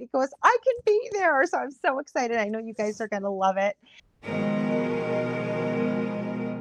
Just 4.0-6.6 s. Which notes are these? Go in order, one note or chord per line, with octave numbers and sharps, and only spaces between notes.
B2 D#3 F3 G#3 A#4